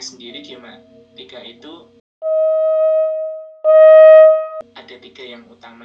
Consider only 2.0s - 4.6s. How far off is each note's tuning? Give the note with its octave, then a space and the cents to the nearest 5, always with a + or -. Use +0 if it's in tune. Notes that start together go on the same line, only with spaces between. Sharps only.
D#5 +25
D#5 +20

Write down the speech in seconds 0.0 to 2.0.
sendiri geomatika itu